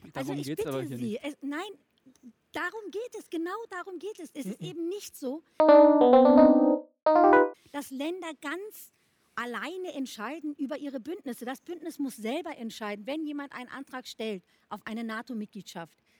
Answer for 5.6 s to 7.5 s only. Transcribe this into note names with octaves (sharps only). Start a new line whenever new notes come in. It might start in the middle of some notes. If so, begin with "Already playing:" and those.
Already playing: D#4
D4
B3
C4
D4
D#4
D#4
F4
G4
B4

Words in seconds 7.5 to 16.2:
dass Länder ganz alleine entscheiden über ihre Bündnisse. Das Bündnis muss selber entscheiden, wenn jemand einen Antrag stellt auf eine NATO-Mitgliedschaft